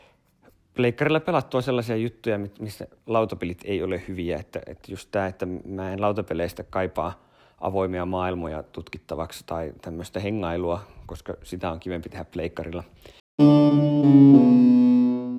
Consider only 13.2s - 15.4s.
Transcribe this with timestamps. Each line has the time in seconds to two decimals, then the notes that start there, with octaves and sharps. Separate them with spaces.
13.39 D3
13.71 D3
14.03 C#3
14.33 B2